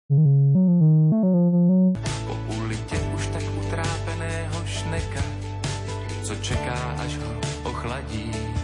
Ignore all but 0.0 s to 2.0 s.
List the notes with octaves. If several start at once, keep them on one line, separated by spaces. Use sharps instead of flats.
C#3
D#3
C#3
F#3
F3
D#3
A3
F#3
F3
F3
F#3